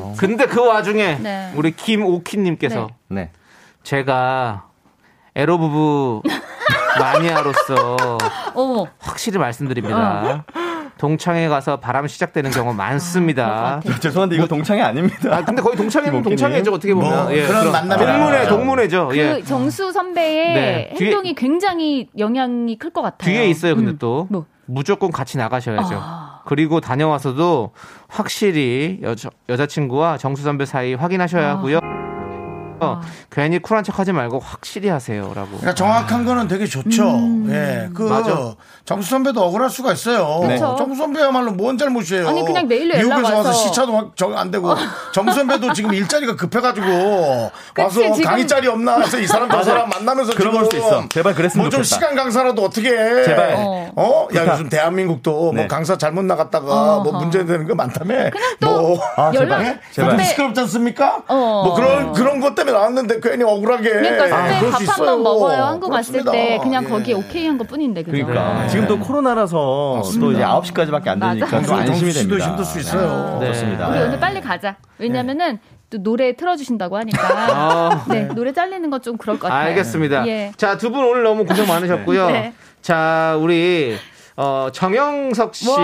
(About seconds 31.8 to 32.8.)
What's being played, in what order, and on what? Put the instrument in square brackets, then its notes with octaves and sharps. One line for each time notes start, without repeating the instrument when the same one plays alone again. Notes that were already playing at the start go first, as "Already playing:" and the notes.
Already playing: [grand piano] D#2 D#3 C4 [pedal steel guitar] F4 G#4
[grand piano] G3
G2
D#3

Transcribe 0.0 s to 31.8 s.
근데 그 와중에 네. 우리 김오키님께서 네. 네. 제가 에로 부부 마니아로서 어머 확실히 말씀드립니다. 동창회 가서 바람 시작되는 경우 많습니다. 그럴 것 죄송한데 이거 동창이 아닙니다. 아, 근데 거의 동창회는. 동창회죠, 어떻게 보면. 뭐 예, 그런 만남이라. 동문회, 동문회죠. 그 예. 정수 선배의 네, 뒤에- 행동이 굉장히 영향이 클 것 같아요. 뒤에 있어요, 근데 음. 또. 뭐? 무조건 같이 나가셔야죠. 아. 그리고 다녀와서도 확실히 여자, 여자친구와 정수 선배 사이 확인하셔야 하고요.